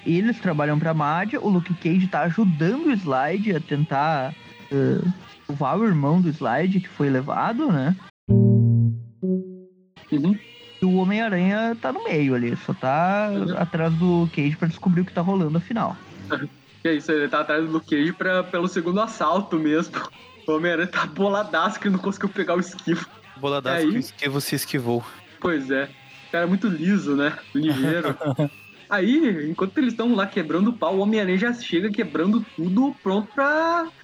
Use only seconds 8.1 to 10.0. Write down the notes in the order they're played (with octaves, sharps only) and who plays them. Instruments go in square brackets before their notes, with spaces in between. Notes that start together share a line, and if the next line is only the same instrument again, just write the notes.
[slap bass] A#2 [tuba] G3
[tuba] F#3